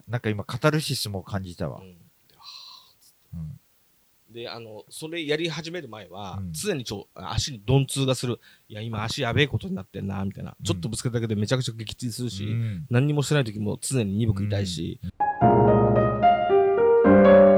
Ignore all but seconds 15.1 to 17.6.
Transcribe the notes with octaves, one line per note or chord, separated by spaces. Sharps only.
G#5
C2 A#2 G#3 F5
D#5
D#5
F5
G4
A#4
G2 G3 C5
C#5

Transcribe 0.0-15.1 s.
なんか今、カタルシスも感じたわう。んうん。で、あの、それやり始める前は、うん常にちょ足に鈍痛がする。いや、今足やべえことになってんな、みたいな。ちょっとぶつけただけでめちゃくちゃ激痛するし、うん何にもしてない時も常に鈍く痛いし、うん。